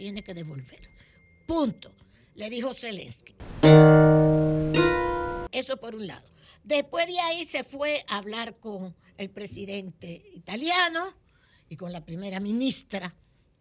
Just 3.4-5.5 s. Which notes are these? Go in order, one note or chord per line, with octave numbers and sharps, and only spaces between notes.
D#3 D5 F#5
F4 B4 A#5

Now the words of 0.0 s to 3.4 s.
tiene que devolver. Punto. Le dijo Zelensky.